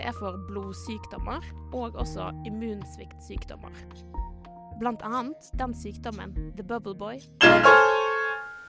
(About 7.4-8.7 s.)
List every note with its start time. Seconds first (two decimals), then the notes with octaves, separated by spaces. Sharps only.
7.41 B1 G#3 F4 G#6 E7 G7
7.64 A4 C5 C#5 G#5 F6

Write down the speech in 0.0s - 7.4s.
er for blodsykdommer og også immunsviktsykdommer. Blant annet den sykdommen The Bubble Boy